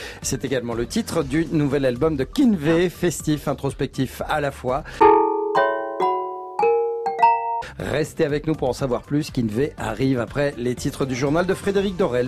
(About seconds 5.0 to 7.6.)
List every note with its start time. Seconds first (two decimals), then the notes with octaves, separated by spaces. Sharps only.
5.01 E4 F#4 G#4 A4 G#5 A5
5.55 C#5 E5 G5 B5 C6
6.00 F#4 F#5 B5
6.59 A#4 G#5
7.06 G5
7.19 F5 A#5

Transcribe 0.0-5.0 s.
C'est également le titre du nouvel album de Kinvey, festif, introspectif à la fois.